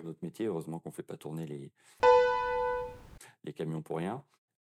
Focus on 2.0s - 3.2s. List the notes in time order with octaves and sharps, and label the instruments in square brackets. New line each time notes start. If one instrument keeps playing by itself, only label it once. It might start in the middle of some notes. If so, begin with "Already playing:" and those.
[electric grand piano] B4 A5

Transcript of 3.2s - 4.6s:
les camions pour rien.